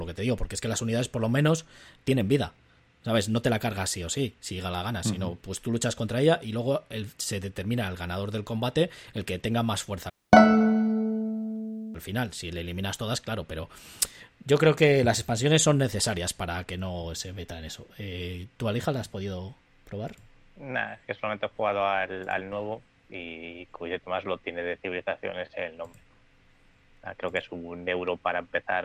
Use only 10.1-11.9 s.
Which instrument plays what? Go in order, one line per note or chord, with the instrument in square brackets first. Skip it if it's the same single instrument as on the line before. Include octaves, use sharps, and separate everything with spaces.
[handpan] A3 [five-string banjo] E5 F#5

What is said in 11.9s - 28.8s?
al final. Si le eliminas todas, claro, pero yo creo que las expansiones son necesarias para que no se meta en eso. Eh, ¿Tu Alija la has podido probar? Nada, es que solamente he jugado al, al nuevo y cuyo más lo tiene de civilizaciones el nombre. Ah, creo que es un euro para empezar